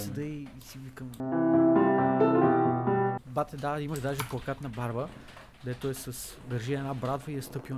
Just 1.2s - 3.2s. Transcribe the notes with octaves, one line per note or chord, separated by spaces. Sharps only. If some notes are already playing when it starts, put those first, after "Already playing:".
Already playing: C3
E3
C3 E4
G3 F4
C3 G4
E3 A4
F4
B2 G4
B2
G3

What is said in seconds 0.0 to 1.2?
седа и, и си викам,